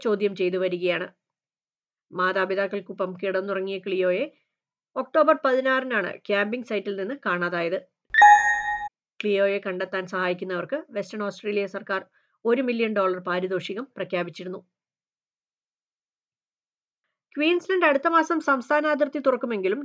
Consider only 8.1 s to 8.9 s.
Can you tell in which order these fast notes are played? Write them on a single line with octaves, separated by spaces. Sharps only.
A6 A#6 G#5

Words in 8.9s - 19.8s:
ക്ലിയോയെ കണ്ടെത്താൻ സഹായിക്കുന്നവർക്ക് വെസ്റ്റേൺ ഓസ്ട്രേലിയ സർക്കാർ ഒരു മില്യൺ ഡോളർ പാരിതോഷികം പ്രഖ്യാപിച്ചിരുന്നു. ക്വീൻസ്ലൻഡ് അടുത്ത മാസം സംസ്ഥാന അതിർത്തി തുറക്കുമെങ്കിലും